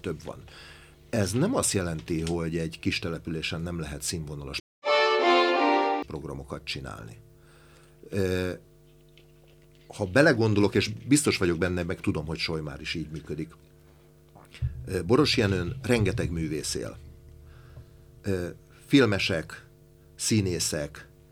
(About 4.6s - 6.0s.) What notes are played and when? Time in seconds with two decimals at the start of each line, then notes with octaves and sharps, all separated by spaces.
4.84 F#4 A4 D5
5.19 C4 F4 A4 C5 F5
5.54 D4 G4 A#4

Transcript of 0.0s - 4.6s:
több van. Ez nem azt jelenti, hogy egy kis településen nem lehet színvonalas